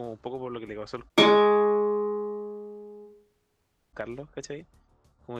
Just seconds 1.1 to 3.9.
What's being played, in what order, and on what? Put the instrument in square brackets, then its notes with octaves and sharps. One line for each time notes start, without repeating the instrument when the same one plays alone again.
[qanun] G#3 C#6 D6